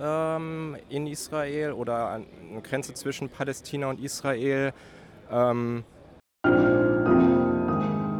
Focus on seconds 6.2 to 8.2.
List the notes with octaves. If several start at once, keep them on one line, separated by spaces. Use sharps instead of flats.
A#1 G#2 F3 C4 F6
F2 C3 F3 A#3 D#6
G#2 D#3 G#3 D#6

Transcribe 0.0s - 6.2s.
ähm, in Israel oder eine Grenze zwischen Palästina und Israel. Ähm,